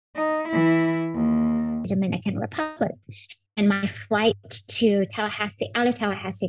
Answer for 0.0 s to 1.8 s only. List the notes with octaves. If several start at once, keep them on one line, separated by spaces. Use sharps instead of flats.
D#4
E3 E4
D#2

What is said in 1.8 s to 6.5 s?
dominican republic. And my flight to tallahassee out of tallahassee